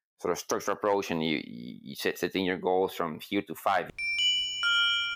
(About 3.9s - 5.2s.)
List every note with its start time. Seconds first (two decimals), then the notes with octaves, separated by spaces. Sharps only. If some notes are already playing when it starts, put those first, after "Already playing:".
3.99 D7
4.19 F#7
4.63 F6